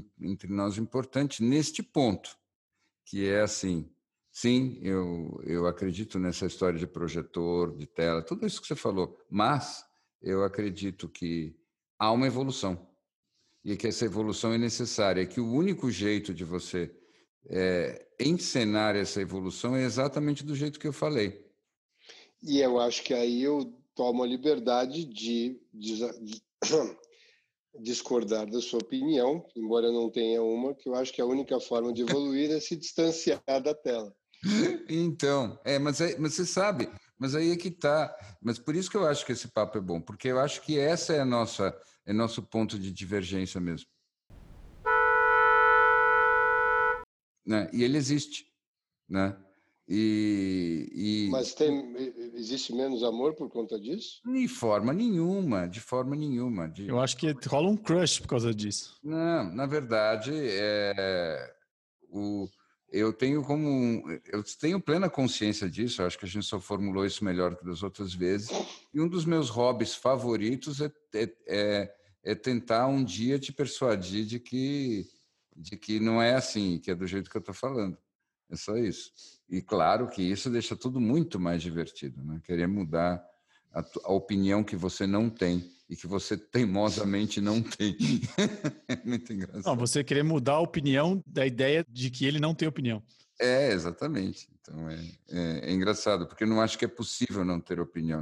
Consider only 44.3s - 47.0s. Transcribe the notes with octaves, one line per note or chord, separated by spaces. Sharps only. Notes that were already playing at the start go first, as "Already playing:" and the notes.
A4 B4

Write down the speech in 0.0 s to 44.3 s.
entre nós importante neste ponto, que é assim, sim, eu, eu acredito nessa história de projetor, de tela, tudo isso que você falou, mas eu acredito que há uma evolução e que essa evolução é necessária, que o único jeito de você é, encenar essa evolução é exatamente do jeito que eu falei. E eu acho que aí eu tomo a liberdade de, de, de discordar da sua opinião, embora eu não tenha uma, que eu acho que a única forma de evoluir é se distanciar da tela. Então, é, mas, é, mas você sabe, mas aí é que tá. Mas por isso que eu acho que esse papo é bom, porque eu acho que essa é a nossa, é nosso ponto de divergência mesmo,